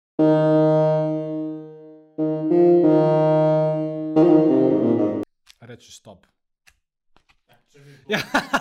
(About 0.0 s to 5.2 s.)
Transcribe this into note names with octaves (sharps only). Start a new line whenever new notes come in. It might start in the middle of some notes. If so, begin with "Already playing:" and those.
D#3
D#3
F3
D#3
D#3
F3
D#3
C3
G#2
A#2
G#2